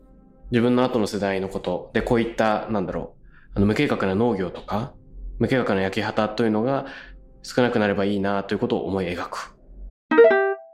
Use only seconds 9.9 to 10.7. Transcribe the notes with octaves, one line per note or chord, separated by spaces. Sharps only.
D#4
A#4
E5
G4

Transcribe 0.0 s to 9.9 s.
自分の後の世代のこと、で、こういった、なんだろう、あの、無計画な農業とか、無計画な焼き畑というのが少なくなればいいなということを思い描く。